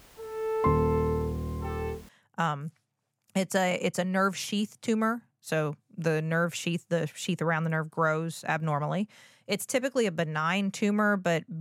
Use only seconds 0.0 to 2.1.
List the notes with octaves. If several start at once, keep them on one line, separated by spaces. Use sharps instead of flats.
A4
D#1 C6
G4 A4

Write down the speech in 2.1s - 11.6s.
Um, it's a it's a nerve sheath tumor. So the nerve sheath, the sheath around the nerve grows abnormally. It's typically a benign tumor, but